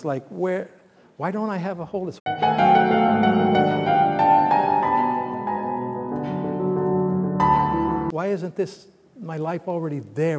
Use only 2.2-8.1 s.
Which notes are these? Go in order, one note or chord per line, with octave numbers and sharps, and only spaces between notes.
D#3 F#5
A3 F#5 G#5
F#3 F5 G5
A3 F#5
A3 F5
G#2
F#3 F#5
D#3
D4 F#5
G3
A#2 F5 G5
D4
D4 G5 A5
D4
G3 G#5 A#5
D4
B3 A5 B5
B2
B3
G#3
B2 G#5 A#5
B3
B2
B3
D3
F#2
D3
F#3
D3
F#2
F#2
D3
D2 A5 B5
D2
E3
E3